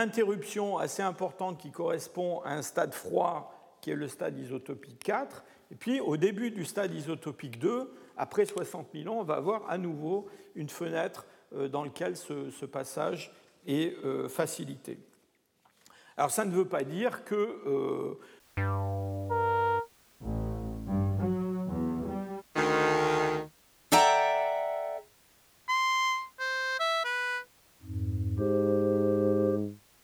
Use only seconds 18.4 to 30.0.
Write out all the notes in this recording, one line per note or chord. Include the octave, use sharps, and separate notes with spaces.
G2
A#4
A1
G2
F#3
E2
G3
D2 D#3
A4 D5 E5 F#5 G5 A#5
C6
C5
E5
B4
F2 G#2
G#2 G4 C5